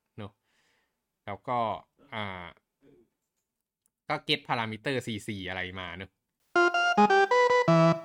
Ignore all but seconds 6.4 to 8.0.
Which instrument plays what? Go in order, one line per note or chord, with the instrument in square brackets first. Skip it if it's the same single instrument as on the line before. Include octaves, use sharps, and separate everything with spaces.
[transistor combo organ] F4
F5
G#3
G4
B4
B4
E3